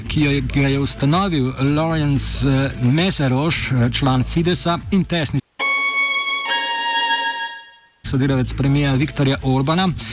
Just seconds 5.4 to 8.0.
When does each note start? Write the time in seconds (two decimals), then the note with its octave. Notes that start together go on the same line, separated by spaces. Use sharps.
5.60 C#6
6.47 A#5 G#6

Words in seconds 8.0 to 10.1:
sodelavec premijeja Viktorja Orbana,